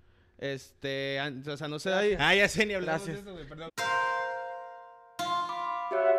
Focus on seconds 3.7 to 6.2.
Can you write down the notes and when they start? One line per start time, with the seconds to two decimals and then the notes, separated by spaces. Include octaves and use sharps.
3.78 A#4 C5 F5
5.19 F4
5.49 B5 D6
5.91 F#4 G4 C#5 E5 F#5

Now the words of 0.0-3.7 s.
Este, o sea, no se da. Ah, ya sé, ni hablamos Gracias. de eso, güey, perdón.